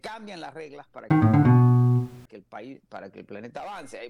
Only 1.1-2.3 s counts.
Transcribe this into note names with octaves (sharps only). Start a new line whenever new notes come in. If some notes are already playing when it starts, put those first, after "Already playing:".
D#3
A2
D3
B2